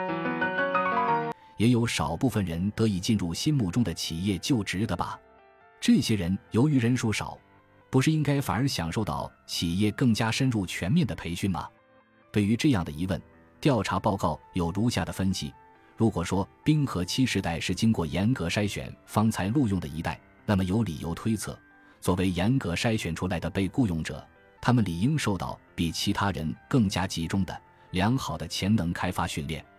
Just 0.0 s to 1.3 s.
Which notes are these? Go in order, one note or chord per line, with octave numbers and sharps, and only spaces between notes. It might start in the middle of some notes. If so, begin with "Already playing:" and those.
Already playing: F#3
E3
B3
F#3 F#6
C#4 F#6
F#3 D#6
C#6
A#3 B5
D#3 A#5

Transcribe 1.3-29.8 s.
也有少部分人得以进入心目中的企业就职的吧？这些人由于人数少，不是应该反而享受到企业更加深入全面的培训吗？对于这样的疑问。调查报告有如下的分析：如果说冰河期时代是经过严格筛选方才录用的一代，那么有理由推测，作为严格筛选出来的被雇佣者，他们理应受到比其他人更加集中的良好的潜能开发训练。